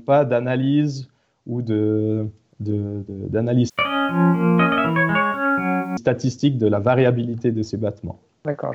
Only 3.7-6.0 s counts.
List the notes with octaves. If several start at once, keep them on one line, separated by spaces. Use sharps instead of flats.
D5
C#4 D#5
F3
A#3
C#4 D#5
D#5
E5
E3
C#5
G#3
C#5
C#4
F#3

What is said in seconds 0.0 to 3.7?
pas d'analyse ou de, d'analyse